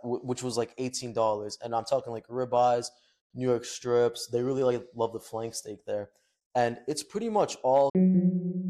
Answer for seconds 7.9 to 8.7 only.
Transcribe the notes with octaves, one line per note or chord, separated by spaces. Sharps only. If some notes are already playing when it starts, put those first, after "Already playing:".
F#3
F3